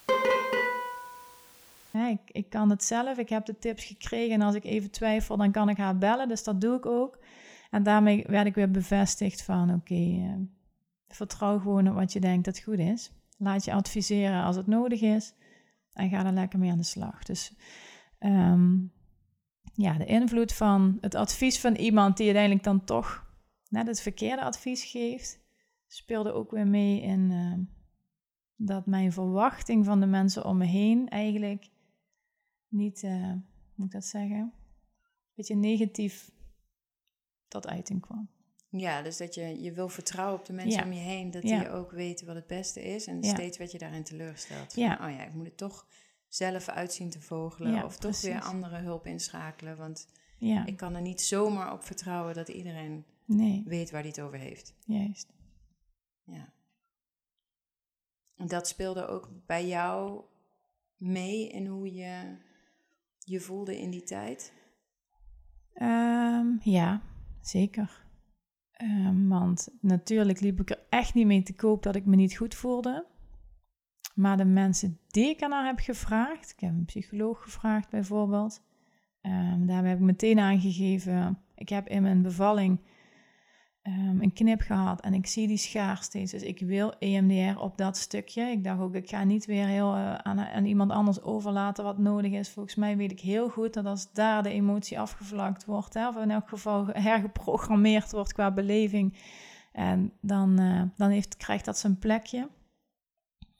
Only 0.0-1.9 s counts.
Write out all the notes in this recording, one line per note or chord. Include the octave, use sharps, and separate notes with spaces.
C5
B4
C5
B4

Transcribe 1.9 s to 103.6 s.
Ik, kan het zelf, ik heb de tips gekregen en als ik even twijfel, dan kan ik haar bellen. Dus dat doe ik ook. En daarmee werd ik weer bevestigd van oké, okay, vertrouw gewoon op wat je denkt dat goed is. Laat je adviseren als het nodig is en ga er lekker mee aan de slag. Dus um, ja, de invloed van het advies van iemand die uiteindelijk dan toch net het verkeerde advies geeft, speelde ook weer mee in uh, dat mijn verwachting van de mensen om me heen eigenlijk niet, uh, moet ik dat zeggen, een beetje negatief tot uiting kwam. Ja, dus dat je, je wil vertrouwen op de mensen om je heen, dat die ook weten wat het beste is. En steeds werd je daarin teleurgesteld. Van, ja. Oh ja, ik moet het toch zelf uitzien te vogelen of toch weer andere hulp inschakelen. Want ik kan er niet zomaar op vertrouwen dat iedereen nee. weet waar hij het over heeft. Juist. Ja. En dat speelde ook bij jou mee in hoe je je voelde in die tijd? Um, ja, zeker. Um, want natuurlijk liep ik er echt niet mee te koop dat ik me niet goed voelde. Maar de mensen die ik aan heb gevraagd, ik heb een psycholoog gevraagd bijvoorbeeld, um, daar heb ik meteen aangegeven, ik heb in mijn bevalling um, een knip gehad en ik zie die schaar steeds. Dus ik wil EMDR op dat stukje. Ik dacht ook, ik ga niet weer heel uh, aan, aan, iemand anders overlaten wat nodig is. Volgens mij weet ik heel goed dat als daar de emotie afgevlakt wordt, hè, of in elk geval hergeprogrammeerd wordt qua beleving, en dan, uh, dan heeft, krijgt dat zijn plekje.